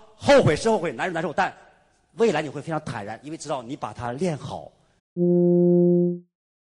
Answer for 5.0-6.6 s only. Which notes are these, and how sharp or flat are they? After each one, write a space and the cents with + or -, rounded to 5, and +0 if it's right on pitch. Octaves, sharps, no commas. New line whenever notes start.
F3 +5